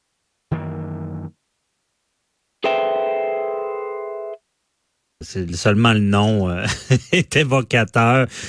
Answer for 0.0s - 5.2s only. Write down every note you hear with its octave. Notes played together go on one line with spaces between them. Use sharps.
F#2 D#3 E3 A#3
G#4 A4 B4 C5 E5 G5